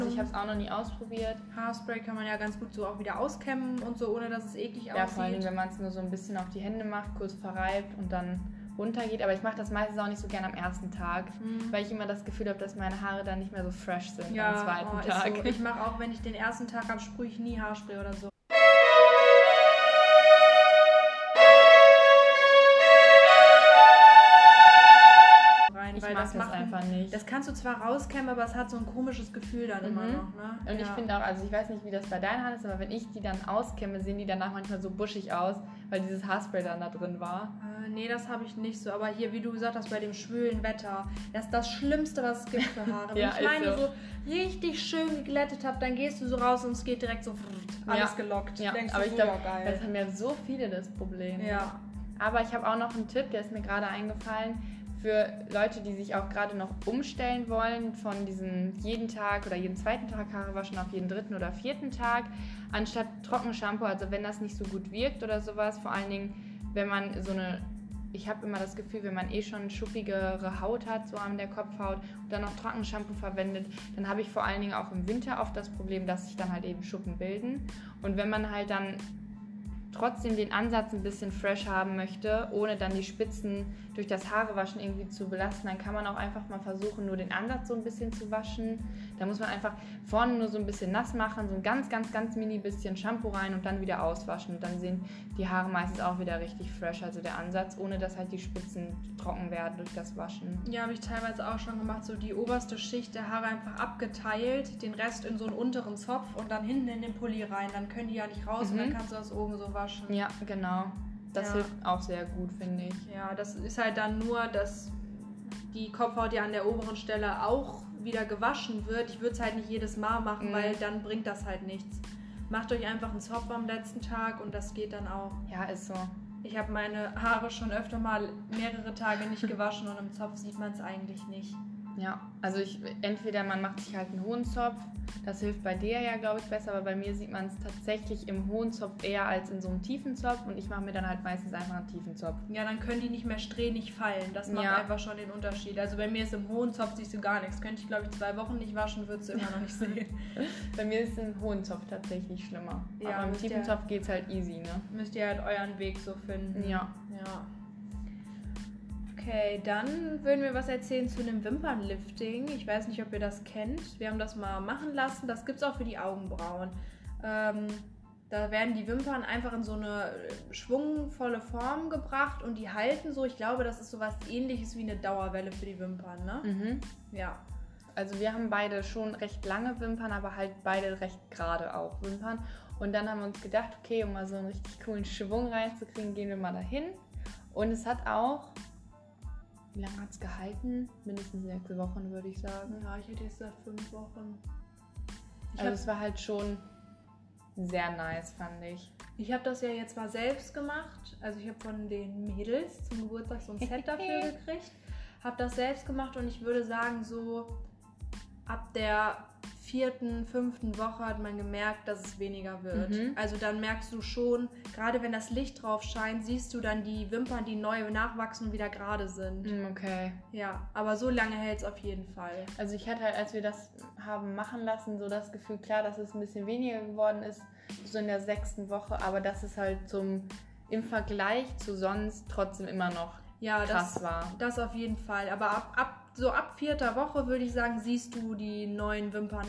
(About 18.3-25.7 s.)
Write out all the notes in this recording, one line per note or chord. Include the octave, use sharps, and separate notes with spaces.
C#5 E5
B4 D#5
C#5 E5
D#5 F#5
C#5 E5
C#5
C#5
C#5
C#5 E5
D#5 F#5
F#5 A5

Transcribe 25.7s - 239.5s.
rein. Ich weil das, das einfach nicht. Das kannst du zwar rauskämmen, aber es hat so ein komisches Gefühl dann mhm. immer noch. Ne? Und ja. ich finde auch, also ich weiß nicht, wie das bei deinen Haaren ist, aber wenn ich die dann auskämme, sehen die danach manchmal so buschig aus, weil dieses Haarspray dann da drin war. Äh, nee, das habe ich nicht so. Aber hier, wie du gesagt hast, bei dem schwülen Wetter, das ist das Schlimmste, was es gibt für Haare. Wenn ja, ich meine so. so richtig schön geglättet habe, dann gehst du so raus und es geht direkt so alles ja. gelockt. Ja, Denkst aber du, ich glaube, das haben ja so viele das Problem. Ja. Aber ich habe auch noch einen Tipp, der ist mir gerade eingefallen für Leute, die sich auch gerade noch umstellen wollen von diesem jeden Tag oder jeden zweiten Tag Haare waschen auf jeden dritten oder vierten Tag, anstatt Trockenshampoo, also wenn das nicht so gut wirkt oder sowas, vor allen Dingen, wenn man so eine ich habe immer das Gefühl, wenn man eh schon schuppigere Haut hat, so an der Kopfhaut und dann noch Trockenshampoo verwendet, dann habe ich vor allen Dingen auch im Winter oft das Problem, dass sich dann halt eben Schuppen bilden. Und wenn man halt dann trotzdem den Ansatz ein bisschen fresh haben möchte, ohne dann die Spitzen durch das Haarewaschen irgendwie zu belasten, dann kann man auch einfach mal versuchen, nur den Ansatz so ein bisschen zu waschen. Da muss man einfach vorne nur so ein bisschen nass machen, so ein ganz, ganz, ganz mini bisschen Shampoo rein und dann wieder auswaschen. Und dann sehen die Haare meistens auch wieder richtig fresh, also der Ansatz, ohne dass halt die Spitzen trocken werden durch das Waschen. Ja, habe ich teilweise auch schon gemacht, so die oberste Schicht der Haare einfach abgeteilt, den Rest in so einen unteren Zopf und dann hinten in den Pulli rein. Dann können die ja nicht raus mhm. und dann kannst du das oben so waschen. Ja, genau. Das ja. hilft auch sehr gut, finde ich. Ja, das ist halt dann nur, dass die Kopfhaut ja an der oberen Stelle auch wieder gewaschen wird. Ich würde es halt nicht jedes Mal machen, mhm. weil dann bringt das halt nichts. Macht euch einfach einen Zopf am letzten Tag und das geht dann auch. Ja, ist so. Ich habe meine Haare schon öfter mal mehrere Tage nicht gewaschen und im Zopf sieht man es eigentlich nicht. Ja, also ich entweder man macht sich halt einen hohen Zopf, das hilft bei dir ja, glaube ich, besser, aber bei mir sieht man es tatsächlich im hohen Zopf eher als in so einem tiefen Zopf und ich mache mir dann halt meistens einfach einen tiefen Zopf. Ja, dann können die nicht mehr strähnig fallen. Das macht ja. einfach schon den Unterschied. Also bei mir ist im hohen Zopf siehst du gar nichts. Könnte ich, glaube ich, zwei Wochen nicht waschen, würdest du immer noch nicht sehen. bei mir ist im hohen Zopf tatsächlich schlimmer. Ja, aber im tiefen Zopf geht es halt easy, ne? Müsst ihr halt euren Weg so finden. Ja. Ja. Okay, dann würden wir was erzählen zu einem Wimpernlifting. Ich weiß nicht, ob ihr das kennt. Wir haben das mal machen lassen. Das gibt es auch für die Augenbrauen. Ähm, da werden die Wimpern einfach in so eine schwungvolle Form gebracht und die halten so. Ich glaube, das ist so was ähnliches wie eine Dauerwelle für die Wimpern, ne? Mhm. Ja. Also wir haben beide schon recht lange Wimpern, aber halt beide recht gerade auch Wimpern. Und dann haben wir uns gedacht, okay, um mal so einen richtig coolen Schwung reinzukriegen, gehen wir mal dahin. Und es hat auch wie lange hat es gehalten? Mindestens sechs Wochen, würde ich sagen. Ja, ich hätte jetzt gesagt fünf Wochen. Ich also es war halt schon sehr nice, fand ich. Ich habe das ja jetzt mal selbst gemacht. Also ich habe von den Mädels zum Geburtstag so ein Set dafür gekriegt. Habe das selbst gemacht und ich würde sagen, so ab der vierten, fünften Woche hat man gemerkt, dass es weniger wird. Mhm. Also dann merkst du schon, gerade wenn das Licht drauf scheint, siehst du dann die Wimpern, die neu nachwachsen und wieder gerade sind. Mhm, okay. Ja, aber so lange hält es auf jeden Fall. Also ich hatte halt, als wir das haben machen lassen, so das Gefühl, klar, dass es ein bisschen weniger geworden ist, so in der sechsten Woche, aber das ist halt zum im Vergleich zu sonst trotzdem immer noch ja, krass das, war. Das auf jeden Fall. Aber ab, ab so ab vierter Woche würde ich sagen, siehst du die neuen Wimpern